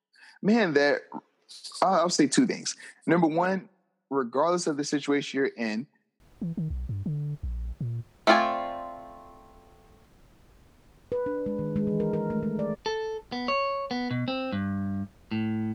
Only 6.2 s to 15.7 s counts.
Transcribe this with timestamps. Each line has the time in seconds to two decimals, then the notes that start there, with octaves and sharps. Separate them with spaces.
6.42 E3
6.57 D#3
6.70 B1
6.89 G2
7.06 D3
7.43 A#1
7.81 A#2
8.27 A3 C4 F4 D5 G#5
11.12 B4
11.26 D4
11.46 G#3
11.59 D#3
11.76 G#3
11.87 E3
12.00 A#4
12.13 A#4
12.30 A3
12.43 G#3
12.59 D5
12.86 A4
13.32 B3
13.48 C#5
13.91 B3
14.11 B2
14.28 C4
14.52 G2
15.31 A2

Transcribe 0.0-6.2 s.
Man, that I'll, say two things. Number one, regardless of the situation you're in,